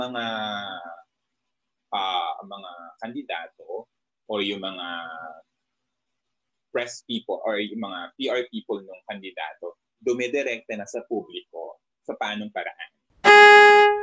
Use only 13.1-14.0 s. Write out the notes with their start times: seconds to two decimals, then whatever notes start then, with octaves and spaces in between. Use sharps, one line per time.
13.25 G#4